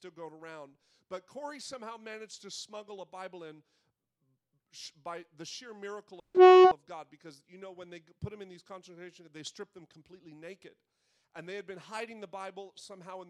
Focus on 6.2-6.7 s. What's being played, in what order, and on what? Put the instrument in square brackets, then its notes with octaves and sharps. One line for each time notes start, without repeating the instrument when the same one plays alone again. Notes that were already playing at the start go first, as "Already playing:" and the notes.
[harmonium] F#4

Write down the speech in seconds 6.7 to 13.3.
of God, because you know, when they put them in these concentration, they stripped them completely naked. And they had been hiding the Bible somehow in